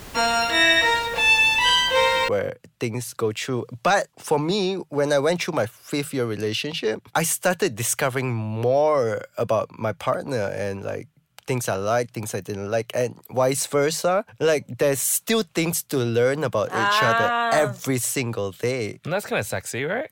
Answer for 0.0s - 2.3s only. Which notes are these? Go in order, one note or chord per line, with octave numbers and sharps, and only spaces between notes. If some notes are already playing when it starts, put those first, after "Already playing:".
A#3 F6
E4 A#6
A#4
A5
B5 G6
A#4 C5